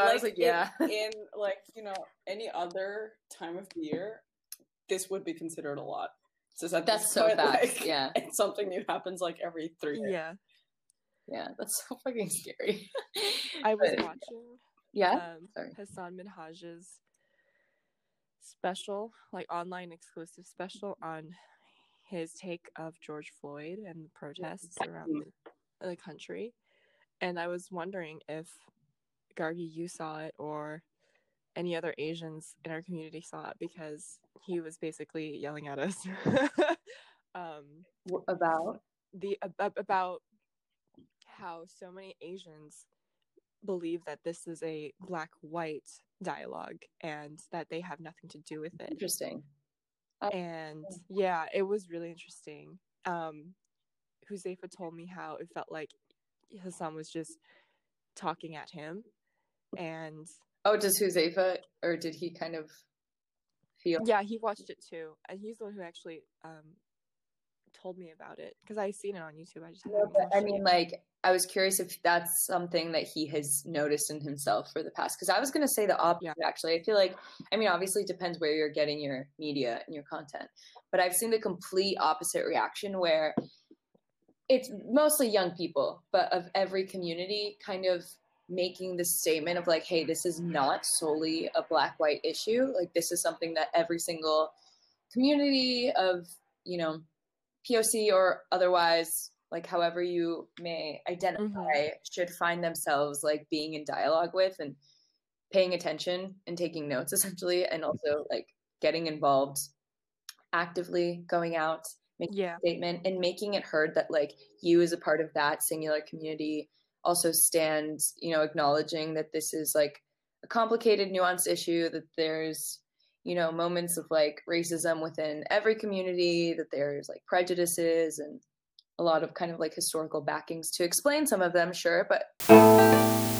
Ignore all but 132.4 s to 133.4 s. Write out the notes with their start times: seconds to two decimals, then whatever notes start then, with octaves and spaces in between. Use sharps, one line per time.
132.49 A2 A3 B3 A4
132.78 G4
132.92 D5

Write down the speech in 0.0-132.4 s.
I was like, yeah. In, like you know any other time of the year, this would be considered a lot. So at That's so point, facts. like, Yeah. it's something new happens like every three. Days. Yeah. Yeah. That's so fucking scary. I was But- watching Yeah. um, Sorry. Hasan Minhaj's special, like online exclusive special on his take of George Floyd and the protests around the, the country. And I was wondering if Gargi, you saw it or any other Asians in our community saw it because he was basically yelling at us. um, About. the ab- about how so many Asians believe that this is a black white dialogue and that they have nothing to do with it. Interesting. And yeah, it was really interesting. Um Huzaifa told me how it felt like Hasan was just talking at him and Oh, does Huzaifa or did he kind of feel? yeah, he watched it too. And he's the one who actually um told me about it because I seen it on YouTube. I just No, haven't but watched I it mean, like, I was curious if that's something that he has noticed in himself for the past. Because I was going to say the opposite, actually. I feel like, I mean, obviously, it depends where you're getting your media and your content. But I've seen the complete opposite reaction where it's mostly young people, but of every community kind of making the statement of like, hey, this is mm-hmm. not solely a black white issue. Like, this is something that every single community of, you know, POC or otherwise, like however you may identify, mm-hmm. should find themselves like being in dialogue with and paying attention and taking notes essentially, and also like getting involved actively, going out, making yeah. a statement, and making it heard that like you as a part of that singular community also stands, you know, acknowledging that this is like a complicated, nuanced issue, that there's you know moments of like racism within every community that there's like prejudices and a lot of kind of like historical backings to explain some of them sure but